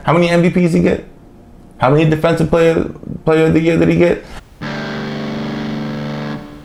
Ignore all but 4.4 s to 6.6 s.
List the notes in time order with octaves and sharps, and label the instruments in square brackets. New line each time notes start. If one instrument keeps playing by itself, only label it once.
[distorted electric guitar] D2 G3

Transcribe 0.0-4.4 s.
How many MVPs did he get? How many defensive player player of the year did he get?